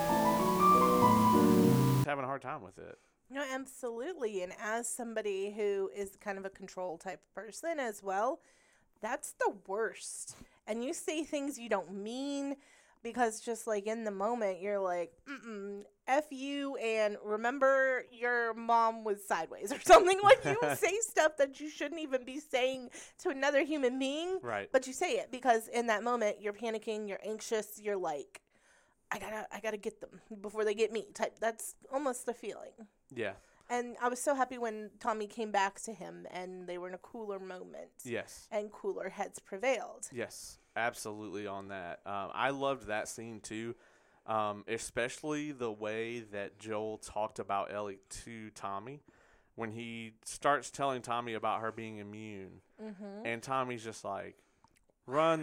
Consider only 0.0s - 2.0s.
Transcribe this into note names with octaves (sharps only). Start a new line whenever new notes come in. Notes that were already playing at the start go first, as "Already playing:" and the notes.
Already playing: E3 D5 G#5
A3 C4 E4 A5
B5
F#3 C#6
D6
B3 D#4
C6
A2 B5
F#3 A#3 D4
C3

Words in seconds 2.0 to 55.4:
having a hard time with it No, absolutely. And as somebody who is kind of a control type person as well, that's the worst. And you say things you don't mean because just like in the moment, you're like, mm F you, and remember your mom was sideways or something. Like you say stuff that you shouldn't even be saying to another human being. Right. But you say it because in that moment, you're panicking, you're anxious, you're like, I gotta, I gotta get them before they get me. Type. That's almost the feeling. yeah And I was so happy when Tommy came back to him and they were in a cooler moment. yes And cooler heads prevailed. Yes, absolutely on that. Um, I loved that scene too, um, especially the way that Joel talked about Ellie to Tommy when he starts telling Tommy about her being immune, Mm-hmm. and Tommy's just like, "Run